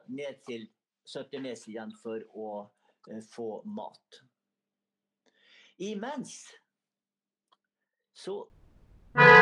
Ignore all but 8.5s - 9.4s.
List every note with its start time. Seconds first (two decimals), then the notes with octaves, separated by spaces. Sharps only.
9.16 D3 F3 G#3 B3 B4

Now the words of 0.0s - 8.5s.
ned til Søtternes igjen for å uh, få mat. Imens så